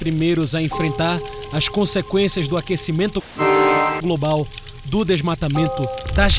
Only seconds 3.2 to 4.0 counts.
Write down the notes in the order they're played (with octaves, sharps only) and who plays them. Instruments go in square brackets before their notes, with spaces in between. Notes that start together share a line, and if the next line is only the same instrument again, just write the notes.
[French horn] D3 [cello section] D#3 G4 [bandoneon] D#4 C6 E6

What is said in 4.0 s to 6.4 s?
global, do desmatamento, das